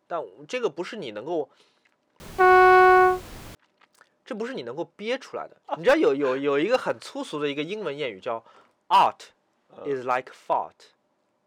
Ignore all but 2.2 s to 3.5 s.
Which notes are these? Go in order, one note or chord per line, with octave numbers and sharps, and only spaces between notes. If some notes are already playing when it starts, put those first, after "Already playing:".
F#4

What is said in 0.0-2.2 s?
但这个不是你能够，